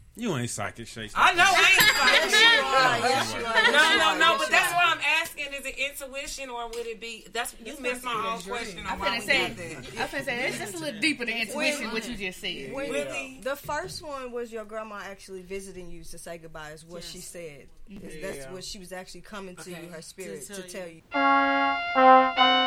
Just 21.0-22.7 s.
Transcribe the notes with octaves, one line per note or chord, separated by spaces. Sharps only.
C#4 F5
C4
C4 F#5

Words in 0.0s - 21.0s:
You ain't psychic, Shay. I know I ain't Yes, you are. Yes, you are. Yes, No, no, no. Yes, But that's are. what I'm asking. Is it intuition or would it be? That's you missed my whole question. I'm on why finna we say, did that. I'm finna say it's just a little deeper than intuition. What you just said. When- Really? The first one was your grandma actually visiting you to say goodbye. Is what she said. Is That's what she was actually coming to Okay. you, her spirit, To to tell tell, you.